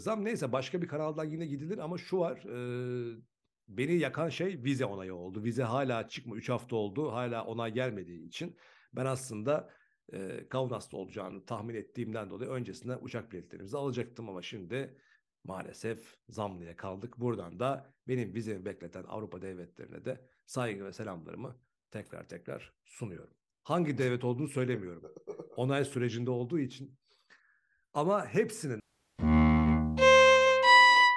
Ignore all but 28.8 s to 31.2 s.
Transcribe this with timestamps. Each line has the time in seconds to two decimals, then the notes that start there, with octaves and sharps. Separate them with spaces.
29.20 D#2
29.99 C5
30.64 B5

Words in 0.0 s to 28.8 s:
zam. Neyse başka bir kanaldan yine gidilir ama şu var. E, beni yakan şey vize onayı oldu. Vize hala çıkma 3 hafta oldu. Hala onay gelmediği için ben aslında e, Kaunas'ta olacağını tahmin ettiğimden dolayı öncesinde uçak biletlerimizi alacaktım ama şimdi maalesef zamlıya kaldık. Buradan da benim vizemi bekleten Avrupa devletlerine de saygı ve selamlarımı tekrar tekrar sunuyorum. Hangi devlet olduğunu söylemiyorum. Onay sürecinde olduğu için ama hepsinin